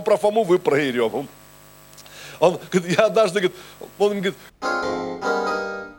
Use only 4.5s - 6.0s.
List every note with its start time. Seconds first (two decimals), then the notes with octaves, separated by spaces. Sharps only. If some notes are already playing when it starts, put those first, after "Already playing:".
4.62 G#3 C4 D4 F4 A4 C#5
4.83 F2 G#2 A3 C6 D6
5.22 G3 G#3 A#3 B3 C#4 D#4
5.46 G2 A#3 D#4 D#6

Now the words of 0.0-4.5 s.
про Фому, вы про Иерему. Он, я однажды, говорит, он говорит,